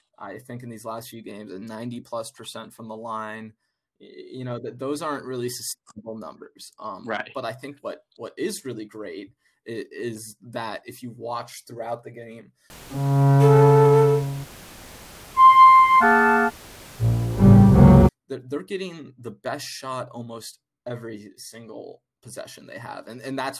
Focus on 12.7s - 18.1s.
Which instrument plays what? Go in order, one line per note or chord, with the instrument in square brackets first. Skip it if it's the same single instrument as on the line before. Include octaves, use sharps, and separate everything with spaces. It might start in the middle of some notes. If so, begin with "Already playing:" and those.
[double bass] C#3
[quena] A4
[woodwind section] C6
A#3 G#4 F5 F#5 A5
[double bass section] A#1
G1 A2 C#3 G3
G1 C#2 C3 F#3 A#3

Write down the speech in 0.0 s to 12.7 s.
I think in these last few games, and 90 plus percent from the line, you know, that those aren't really sustainable numbers. Um, right. But I think what what is really great is, is that if you watch throughout the game,